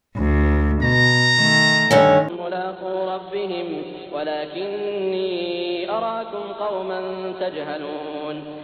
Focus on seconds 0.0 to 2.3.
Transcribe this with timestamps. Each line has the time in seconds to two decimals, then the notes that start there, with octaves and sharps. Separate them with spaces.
0.17 D2
0.82 B2 A#5
1.36 D#3 A3
1.91 G2 D3 D#3 C#4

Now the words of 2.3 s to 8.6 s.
ملاقو ربهم ولكني أراكم قوما تجهلون